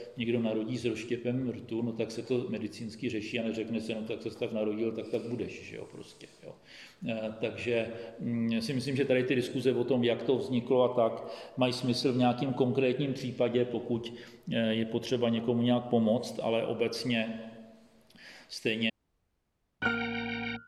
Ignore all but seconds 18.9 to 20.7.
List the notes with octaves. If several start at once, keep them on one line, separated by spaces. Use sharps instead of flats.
A1 A#3 F#5 G5 A#5 F6 F#6